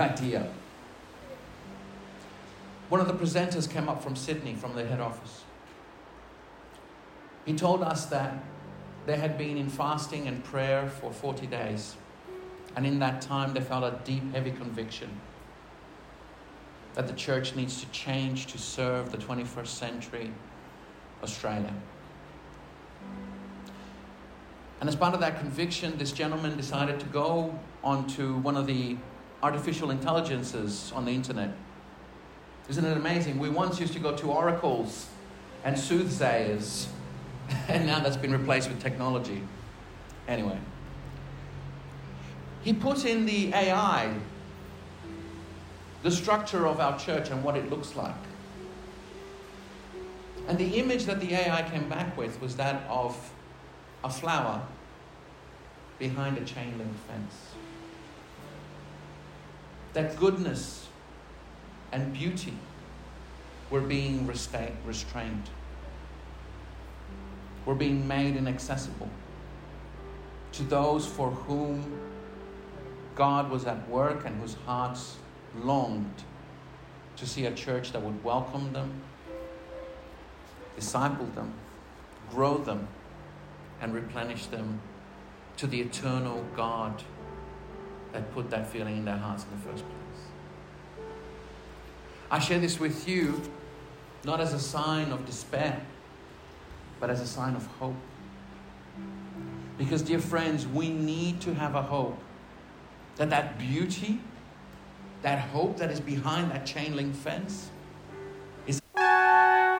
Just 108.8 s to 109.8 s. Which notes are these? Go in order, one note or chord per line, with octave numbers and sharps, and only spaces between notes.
F#4 G#5 A5